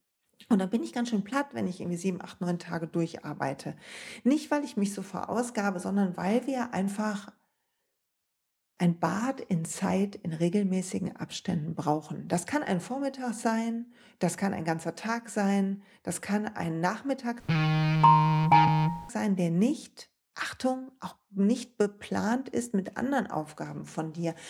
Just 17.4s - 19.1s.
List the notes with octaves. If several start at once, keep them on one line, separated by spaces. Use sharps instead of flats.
E3
D#3
A#5 C6
D#3 G#5 A#5
D#3